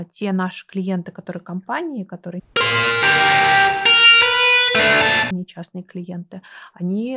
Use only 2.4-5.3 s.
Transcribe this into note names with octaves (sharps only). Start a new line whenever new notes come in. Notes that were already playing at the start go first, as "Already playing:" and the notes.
A#4 C6
G4 A#4
A#4
B4
A3 D4
A#2 A5